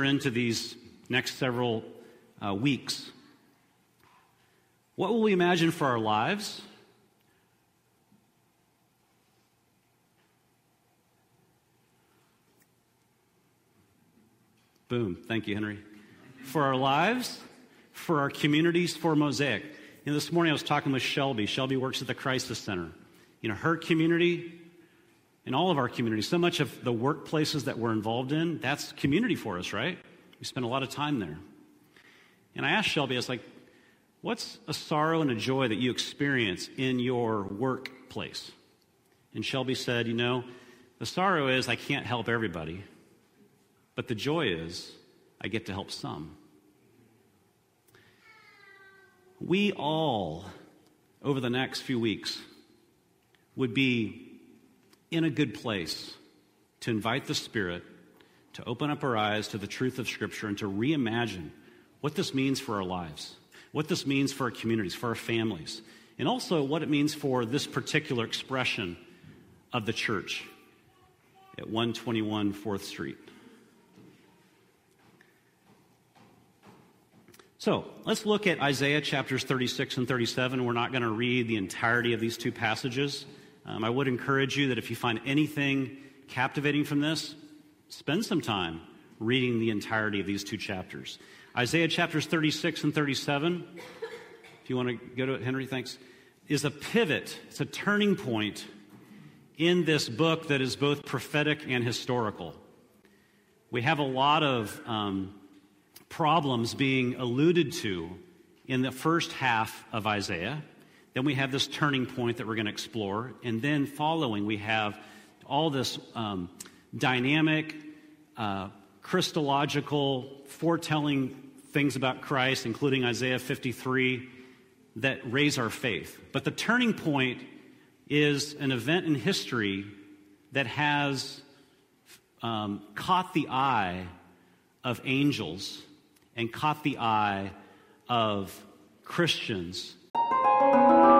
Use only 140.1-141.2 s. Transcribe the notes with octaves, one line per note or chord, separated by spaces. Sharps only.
A#5
C5
G#5
C#4
B3
E4
G4